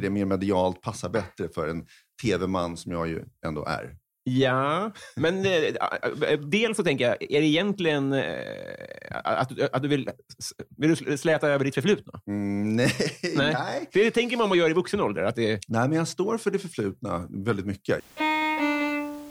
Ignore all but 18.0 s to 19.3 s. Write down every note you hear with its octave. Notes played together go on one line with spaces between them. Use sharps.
D#4
D4